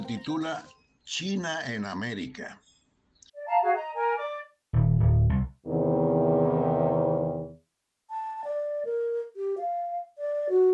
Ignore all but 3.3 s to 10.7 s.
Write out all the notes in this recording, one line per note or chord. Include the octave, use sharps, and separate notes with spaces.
D5
F5 A5 A#5
F#4 G#4 F5
D#5 A#5
A#4 G#5
D5 D6
D#1
D1
C2
E2 C3 D#3
A5
D5
A#4
G4
F5
D5
F#4